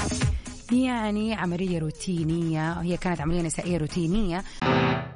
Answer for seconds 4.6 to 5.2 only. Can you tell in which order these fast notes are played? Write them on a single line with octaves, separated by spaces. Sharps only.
E2 C3 A2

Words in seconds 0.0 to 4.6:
يعني عملية روتينية هي كانت عملية نسائية روتينية